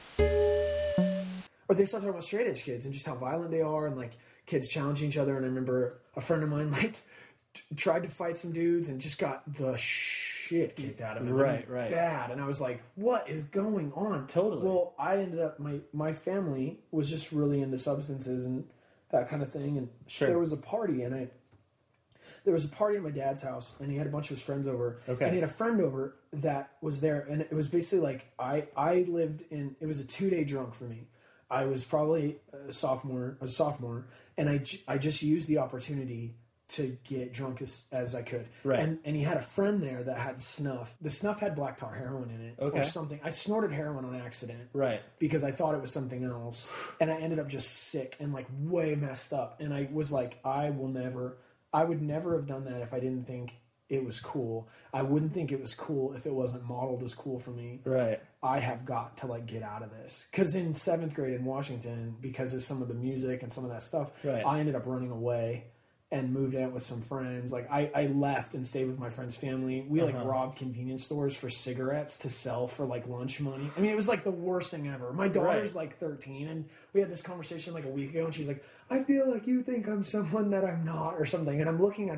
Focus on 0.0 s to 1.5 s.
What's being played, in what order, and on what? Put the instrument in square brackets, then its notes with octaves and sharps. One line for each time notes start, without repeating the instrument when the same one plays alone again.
[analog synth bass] D#2 [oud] G#4 [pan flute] D5
[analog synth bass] F#3